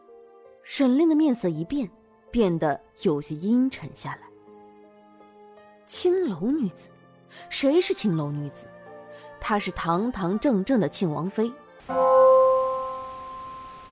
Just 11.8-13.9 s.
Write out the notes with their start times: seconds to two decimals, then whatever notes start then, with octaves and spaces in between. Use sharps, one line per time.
11.89 C4 F#5 G#5 B5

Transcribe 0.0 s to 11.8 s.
沈炼的面色一变，变得有些阴沉下来。青楼女子，谁是青楼女子？她是堂堂正正的庆王妃，